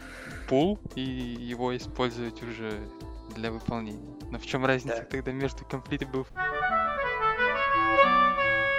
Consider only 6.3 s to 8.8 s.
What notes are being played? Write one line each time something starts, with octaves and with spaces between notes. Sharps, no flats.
D3 F#4
D5
F#5
A3 E5
D5
C#5
D3 B4
A4
A3 B4
D5
C#5
A2 C#5
C#5
F#3 B3 D5
A2 C#5